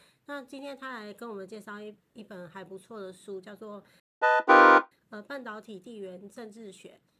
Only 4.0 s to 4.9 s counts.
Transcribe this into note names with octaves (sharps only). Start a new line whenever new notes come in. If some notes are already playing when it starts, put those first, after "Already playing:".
B4 D#5 A5
C4 D#4 F4 G4 A#4 B4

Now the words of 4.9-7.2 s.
呃半导体地缘政治学。